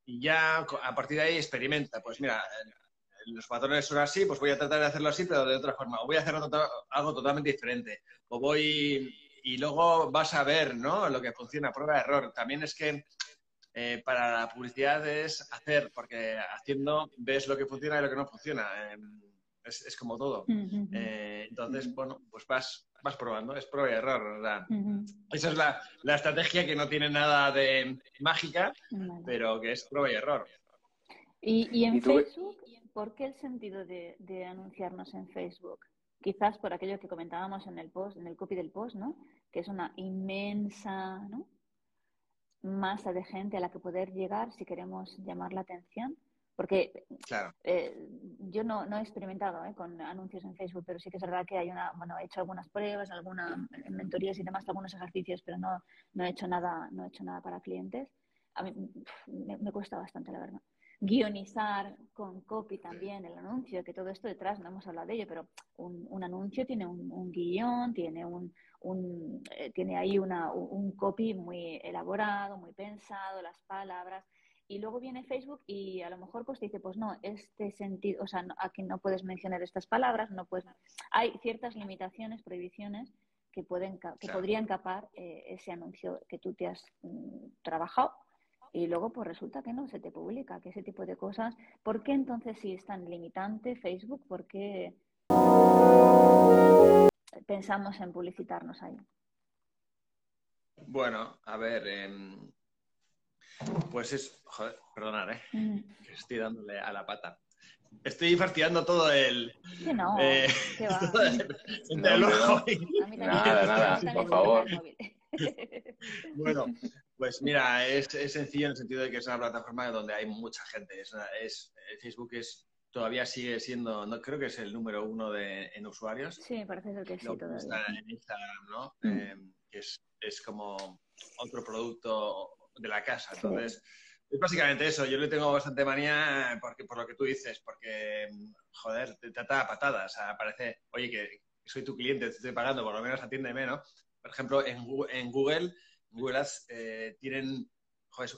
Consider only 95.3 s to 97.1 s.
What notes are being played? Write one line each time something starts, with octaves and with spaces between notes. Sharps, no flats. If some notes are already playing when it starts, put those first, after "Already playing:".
Already playing: F#2 F3 B3 D#4
A#4
B4
B4
A#4
F#2 C#4 G#4